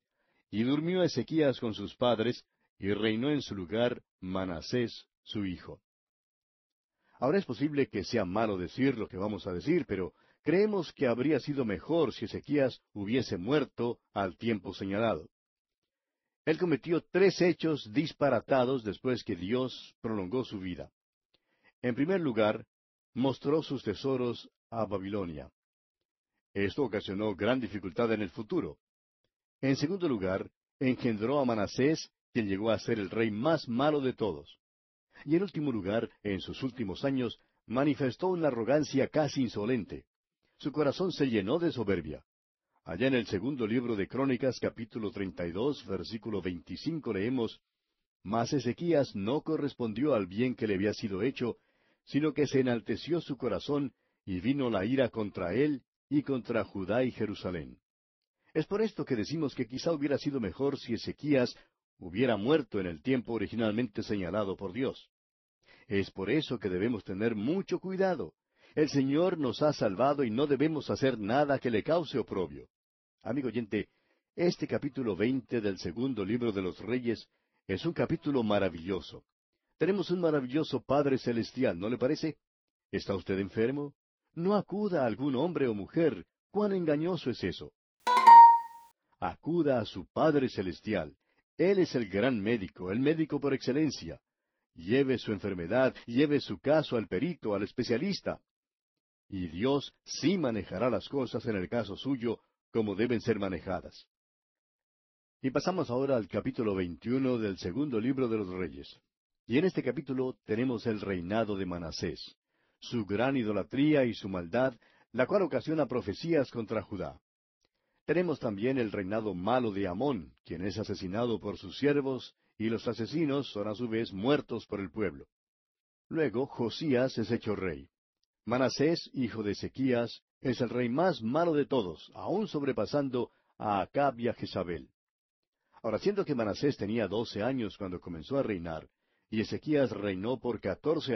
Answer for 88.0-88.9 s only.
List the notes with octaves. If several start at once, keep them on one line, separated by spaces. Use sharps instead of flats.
B4
C6
A#5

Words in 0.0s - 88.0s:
Y durmió Ezequías con sus padres, y reinó en su lugar Manasés, su hijo. Ahora es posible que sea malo decir lo que vamos a decir, pero creemos que habría sido mejor si Ezequías hubiese muerto al tiempo señalado. Él cometió tres hechos disparatados después que Dios prolongó su vida. En primer lugar, mostró sus tesoros a Babilonia. Esto ocasionó gran dificultad en el futuro. En segundo lugar, engendró a Manasés quien llegó a ser el rey más malo de todos. Y en último lugar, en sus últimos años, manifestó una arrogancia casi insolente. Su corazón se llenó de soberbia. Allá en el segundo libro de Crónicas, capítulo treinta y dos, versículo veinticinco, leemos Mas Ezequías no correspondió al bien que le había sido hecho, sino que se enalteció su corazón, y vino la ira contra él y contra Judá y Jerusalén. Es por esto que decimos que quizá hubiera sido mejor si Ezequías hubiera muerto en el tiempo originalmente señalado por Dios. Es por eso que debemos tener mucho cuidado. El Señor nos ha salvado y no debemos hacer nada que le cause oprobio. Amigo oyente, este capítulo veinte del segundo libro de los Reyes es un capítulo maravilloso. Tenemos un maravilloso Padre Celestial, ¿no le parece? ¿Está usted enfermo? No acuda a algún hombre o mujer. ¿Cuán engañoso es eso?